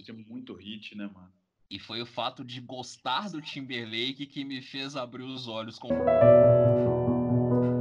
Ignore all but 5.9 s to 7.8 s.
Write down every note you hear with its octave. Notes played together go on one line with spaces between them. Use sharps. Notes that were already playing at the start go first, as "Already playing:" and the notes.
Already playing: E2 C#5
B3
E5
B2 D5
B2
B2
E2
E2
B2
B3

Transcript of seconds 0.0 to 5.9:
Tinha muito hit, né, mano? E foi o fato de gostar do Timberlake que me fez abrir os olhos com